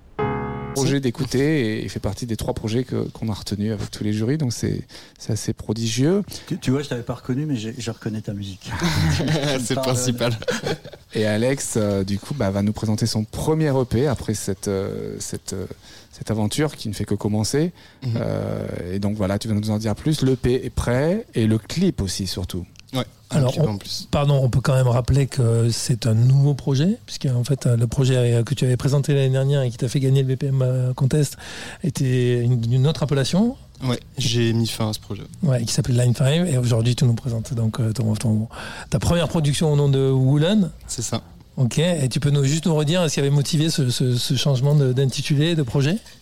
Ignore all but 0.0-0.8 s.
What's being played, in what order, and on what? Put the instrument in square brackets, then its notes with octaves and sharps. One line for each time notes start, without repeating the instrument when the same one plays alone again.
[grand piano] C#2 B2 G#4